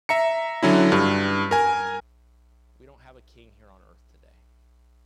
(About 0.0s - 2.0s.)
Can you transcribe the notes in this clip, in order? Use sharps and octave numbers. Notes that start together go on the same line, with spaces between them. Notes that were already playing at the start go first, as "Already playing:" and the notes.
E5 A#5 C#7
D3 F#3 C#4 E4
G2
A#4 G#5